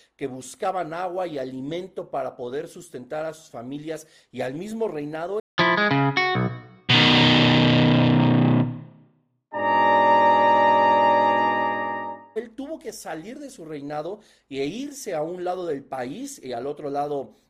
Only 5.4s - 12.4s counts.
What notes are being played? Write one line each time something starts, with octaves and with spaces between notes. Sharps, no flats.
F3 E4
G#3
C#3
F#4
B1
B2 D#3
G#2 B2 D4 G#4 D5 A#5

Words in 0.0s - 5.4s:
que buscaban agua y alimento para poder sustentar a sus familias y al mismo reinado.